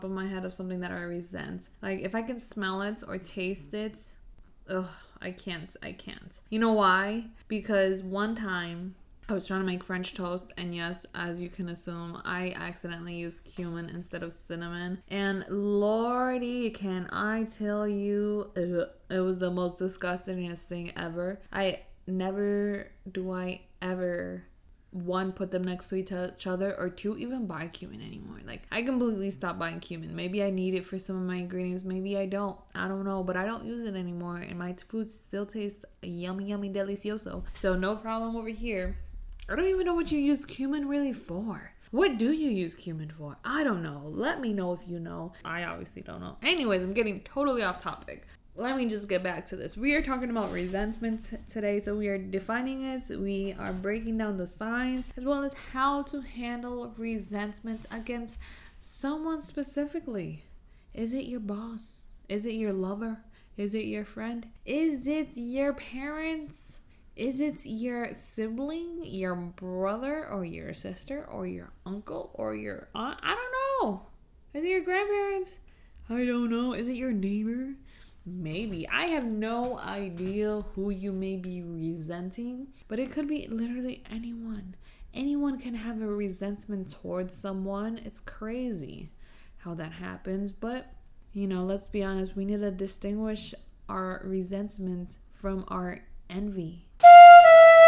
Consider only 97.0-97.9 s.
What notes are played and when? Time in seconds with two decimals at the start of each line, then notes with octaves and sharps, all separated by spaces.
97.04 F5
97.43 E5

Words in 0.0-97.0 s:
of my head of something that I resent. Like if I can smell it or taste it, ugh, I can't. I can't. You know why? Because one time I was trying to make French toast, and yes, as you can assume, I accidentally used cumin instead of cinnamon. And lordy, can I tell you, ugh, it was the most disgustingest thing ever. I never do I ever one put them next to each other or two even buy cumin anymore. Like i completely stopped buying cumin. Maybe i need it for some of my ingredients maybe i don't. I don't know but i don't use it anymore and my food still tastes yummy yummy delicioso. So no problem over here I don't even know what you use cumin really for. What do you use cumin for? I don't know. Let me know if you know. I obviously don't know. Anyways, I'm getting totally off topic. Let me just get back to this. We are talking about resentment today, so we are defining it. We are breaking down the signs as well as how to handle resentment against someone specifically. Is it your boss? Is it your lover? Is it your friend? Is it your parents? Is it your sibling, your brother, or your sister, or your uncle, or your aunt? I don't know. Is it your grandparents? I don't know. Is it your neighbor? Maybe. I have no idea who you may be resenting, but it could be literally anyone. Anyone can have a resentment towards someone. It's crazy how that happens, but you know, let's be honest, we need to distinguish our resentment from our envy